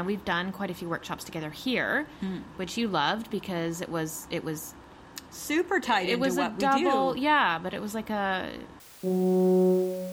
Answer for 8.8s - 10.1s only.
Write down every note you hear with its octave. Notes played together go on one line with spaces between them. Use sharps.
F#3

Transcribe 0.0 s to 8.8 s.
We've done quite a few workshops together here, Hmm. which you loved because it was it was super tight it into was what a double. Yeah, but it was like a